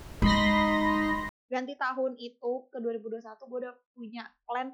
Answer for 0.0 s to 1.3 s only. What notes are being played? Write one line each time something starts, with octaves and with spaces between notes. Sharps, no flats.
G#3 D#4 D#5 B5 C6 A#6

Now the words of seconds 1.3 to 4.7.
ganti tahun itu ke 2021 gue udah punya plan.